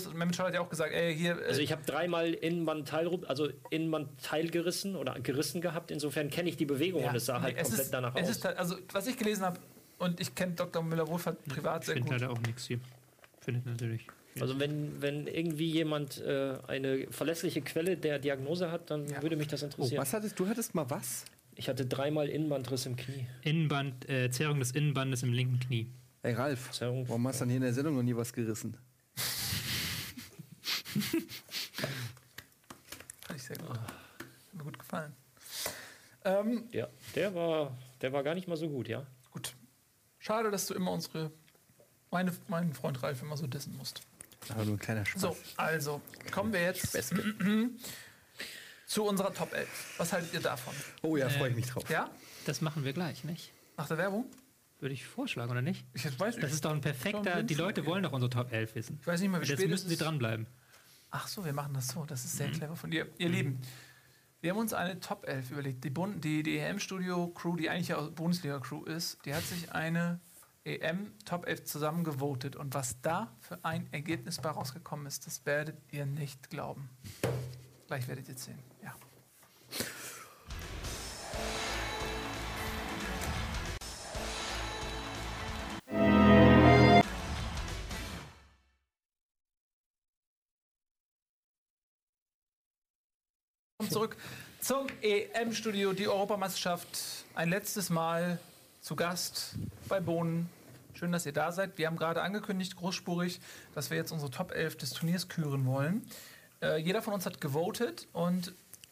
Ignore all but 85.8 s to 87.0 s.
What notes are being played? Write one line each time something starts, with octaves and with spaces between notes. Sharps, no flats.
E2 B2 G#3 C4 D#4 E5
F5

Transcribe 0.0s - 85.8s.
Und Mehmet Scholl hat ja auch gesagt, ey, hier. Äh, Also ich habe dreimal Innenbandteil, also Innenbandteil gerissen oder gerissen gehabt. Insofern kenne ich die Bewegung ja, und es sah halt nee, es komplett ist, danach es aus. Ist, halt- also, was ich gelesen habe, und ich kenne Dr. Müller-Wohlfahrt privat Ich sehr finde gut. leider auch nichts hier. Findet natürlich. Also wenn, wenn irgendwie jemand äh, eine verlässliche Quelle der Diagnose hat, dann Ja. würde mich das Oh, interessieren. was hattest du? hattest mal was? ich hatte dreimal Innenbandriss im Knie. Innenband, äh, Zerrung des Innenbandes im linken Knie. Ey, Ralf, Zerrung- warum hast du dann hier in der Sendung noch nie was gerissen? Fand ich sehr gut. Hat mir gut gefallen. Ähm, Ja, der war, der war gar nicht mal so gut, ja. gut. Schade, dass du immer unsere. Meine, meinen Freund Ralf immer so dissen musst. Aber nur ein kleiner Spaß. So, also kommen wir jetzt zu unserer Top 11. Was haltet ihr davon? Oh ja, freue ich mich drauf. Ja? Das machen wir gleich, nicht? Nach der Werbung? Würde ich vorschlagen, oder nicht? Ich weiß nicht. Das ist doch ein perfekter. Die Leute wollen doch unsere Top 11 wissen. Ich weiß nicht mal, wie Jetzt spät müssen sie dranbleiben. Ach so, wir machen das so. Das ist sehr clever von dir. Ihr Lieben, wir haben uns eine Top 11 überlegt. Die, Bund die, die EM-Studio-Crew, die eigentlich ja Bundesliga-Crew ist, die hat sich eine EM-Top 11 zusammengevotet. Und was da für ein Ergebnis bei rausgekommen ist, das werdet ihr nicht glauben. Gleich werdet ihr sehen. Ja.